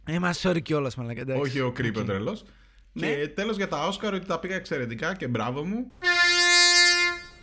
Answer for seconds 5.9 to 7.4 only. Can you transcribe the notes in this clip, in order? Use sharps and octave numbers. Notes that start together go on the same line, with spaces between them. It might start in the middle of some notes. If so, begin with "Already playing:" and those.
F4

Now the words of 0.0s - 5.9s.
Είμαστε sorry κιόλας μαλάκα, εντάξει. Όχι ο creepy Οκ. τρελός. Ναι. Και τέλος για τα Όσκαρ ότι τα πήγα εξαιρετικά και μπράβο μου.